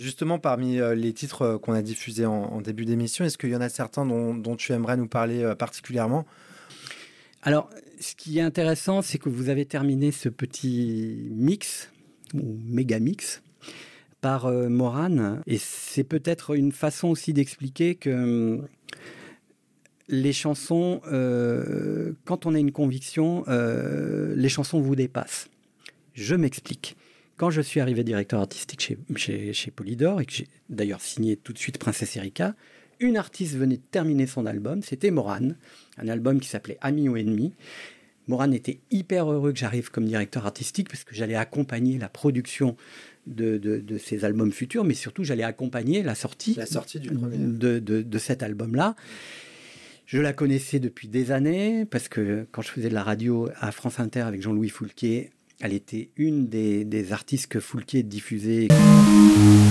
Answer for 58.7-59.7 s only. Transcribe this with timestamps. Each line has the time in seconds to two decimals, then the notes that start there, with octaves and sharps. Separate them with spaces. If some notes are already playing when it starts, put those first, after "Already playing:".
Already playing: D#3 D5
58.79 G#3
59.07 D#4
59.35 G#2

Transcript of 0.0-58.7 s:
Justement, parmi les titres qu'on a diffusés en, en début d'émission, est-ce qu'il y en a certains dont, dont tu aimerais nous parler particulièrement? Alors, ce qui est intéressant, c'est que vous avez terminé ce petit mix, ou méga mix, par euh, Morane. Et c'est peut-être une façon aussi d'expliquer que les chansons, euh, quand on a une conviction, euh, les chansons vous dépassent. Je m'explique. Quand je suis arrivé directeur artistique chez, chez, chez Polydor, et que j'ai d'ailleurs signé tout de suite Princesse Erika, une artiste venait de terminer son album, c'était Morane, un album qui s'appelait Amis ou Ennemis. Morane était hyper heureux que j'arrive comme directeur artistique parce que j'allais accompagner la production de, de, de ces albums futurs, mais surtout j'allais accompagner la sortie, La sortie du premier. de, de, de cet album-là. Je la connaissais depuis des années parce que quand je faisais de la radio à France Inter avec Jean-Louis Foulquier, elle était une des, des artistes que Foulquier diffusait et